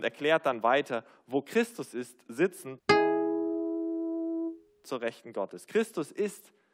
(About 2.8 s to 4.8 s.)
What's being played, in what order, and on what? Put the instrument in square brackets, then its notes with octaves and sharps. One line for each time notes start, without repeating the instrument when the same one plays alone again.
[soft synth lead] E4 [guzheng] G#4